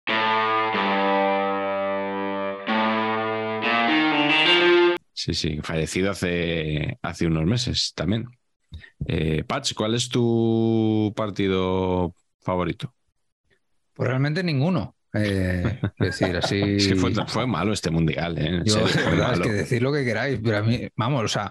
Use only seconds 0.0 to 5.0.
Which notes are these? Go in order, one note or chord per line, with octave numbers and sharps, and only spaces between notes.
A2
G2
A2
A#2
D#3
D3
D#3
F3
F3